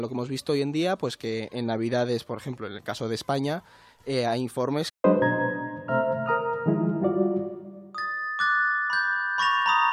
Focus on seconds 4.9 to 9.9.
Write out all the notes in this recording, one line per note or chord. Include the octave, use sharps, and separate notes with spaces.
F#3 G#3 D4 B4 C5 D#5
B2 D4 A#5 G#6
C3 A3 C5 E5 A#5 F6
A#4 A#5 D#6 F6
D#3 F3 G#3 E4
G3 F4 F#4 D5
D#6 A6
D6 F#6 A6
B5 G6
B5 C#6 A6 A#6 F7
A#5 B5 D#6